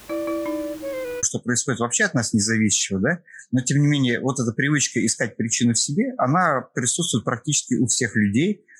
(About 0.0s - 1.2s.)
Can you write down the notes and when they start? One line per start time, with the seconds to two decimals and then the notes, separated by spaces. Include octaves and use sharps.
0.09 E4 D5
0.27 E4
0.46 D#4
0.82 C#5
0.93 C5
1.04 B4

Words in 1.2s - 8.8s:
что происходит вообще от нас независящего, да, но тем не менее вот эта привычка искать причину в себе, она присутствует практически у всех людей,